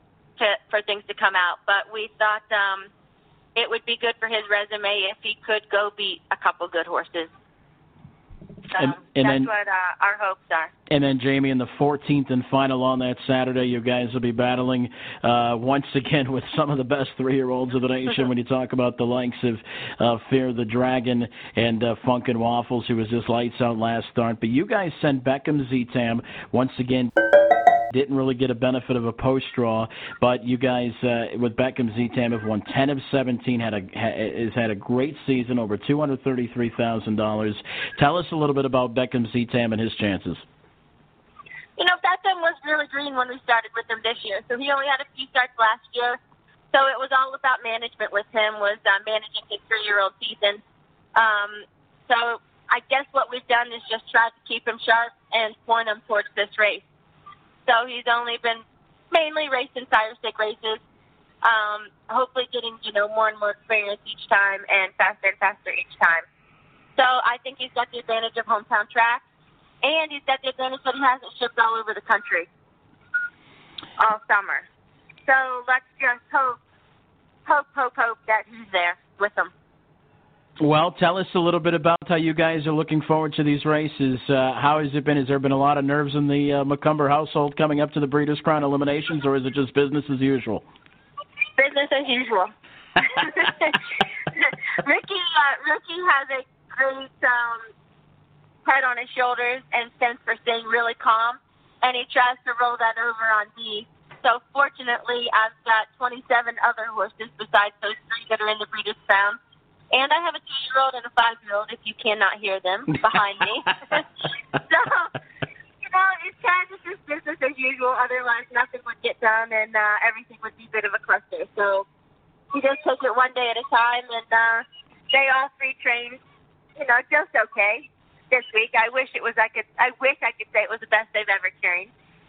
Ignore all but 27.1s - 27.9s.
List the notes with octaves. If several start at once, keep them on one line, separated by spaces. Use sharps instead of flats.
E4 C#5
D5
A#4 C#5 F5
F5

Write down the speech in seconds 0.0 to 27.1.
to for things to come out. But we thought um, it would be good for his resume if he could go beat a couple good horses. So And- and that's then- what uh, our hopes are. And then, Jamie, in the 14th and final on that Saturday, you guys will be battling uh, once again with some of the best three-year-olds of the nation. when you talk about the likes of uh, Fear the Dragon and uh, Funknwaffles, who was just lights out last start. But you guys sent Beckhams Z Tam once again.